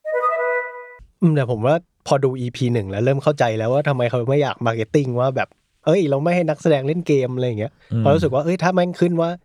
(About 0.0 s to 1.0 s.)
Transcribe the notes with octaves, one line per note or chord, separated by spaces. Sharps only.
D#5
B4
D#6
E5
B4